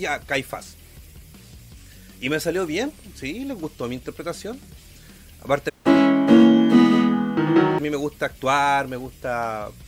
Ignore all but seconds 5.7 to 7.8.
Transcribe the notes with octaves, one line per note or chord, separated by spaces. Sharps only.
E3 G#3 C#4 E4
E3 G#3 A#3 C#4
E3 G#3 B3
D#3
E3
D#3 F#3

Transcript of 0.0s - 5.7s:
ya a Caifás. Y me salió bien, sí, les gustó mi interpretación. Aparte